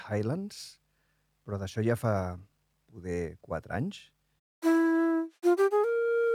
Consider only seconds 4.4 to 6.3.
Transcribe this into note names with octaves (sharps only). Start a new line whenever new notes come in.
E4
F4
G4
G#4
A#4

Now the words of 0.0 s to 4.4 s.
Highlands, però d'això ja fa poder 4 anys